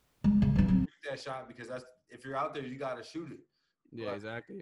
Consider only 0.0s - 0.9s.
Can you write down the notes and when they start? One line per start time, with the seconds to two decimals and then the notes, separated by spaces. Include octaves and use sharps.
0.24 G#3
0.42 C#3
0.56 E3 D4
0.68 F#3 C4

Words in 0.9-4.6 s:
shoot that shot because that's if you're out there, you got to shoot it. Yeah, but, exactly.